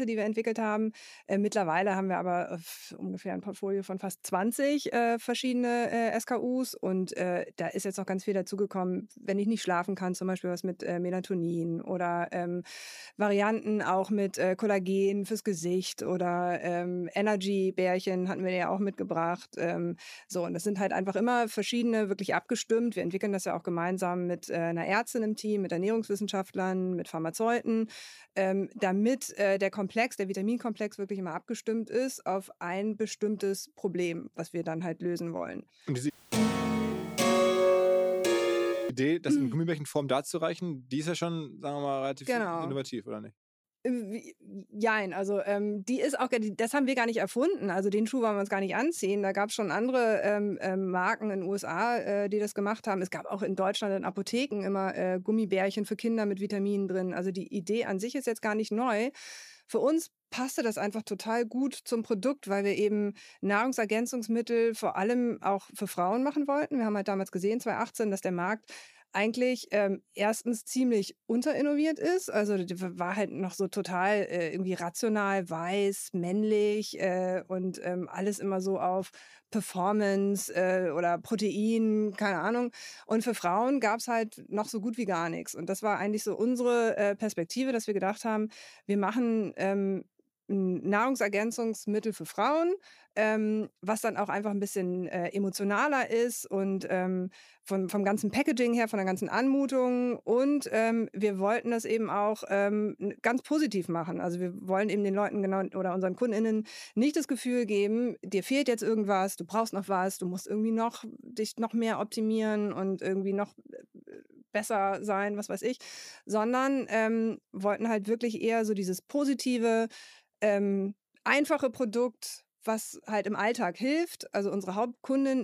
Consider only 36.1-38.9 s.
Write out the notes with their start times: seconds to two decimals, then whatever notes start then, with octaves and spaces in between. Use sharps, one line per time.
36.32 F2 D#3 A3 F#4 E5
37.18 F#3 A#3 F#4 G#4 C5 C#5
38.24 F4 G#4 A#4 C#5 D5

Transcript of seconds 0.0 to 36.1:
die wir entwickelt haben. Äh, mittlerweile haben wir aber ungefähr ein Portfolio von fast 20 äh, verschiedene SKUs und da ist jetzt noch ganz viel dazugekommen, wenn ich nicht schlafen kann, zum Beispiel was mit Melatonin oder ähm, Varianten auch mit äh, Kollagen fürs Gesicht oder ähm, Energy-Bärchen hatten wir ja auch mitgebracht. Ähm, so, und das sind halt einfach immer verschiedene, wirklich abgestimmt. Wir entwickeln das ja auch gemeinsam mit äh, einer Ärztin im Team, mit Ernährungswissenschaftlern, mit Pharmazeuten, ähm, damit äh, der Komplex, der Vitaminkomplex wirklich immer abgestimmt ist auf ein bestimmtes Problem, was wir dann halt lösen wollen. Und diese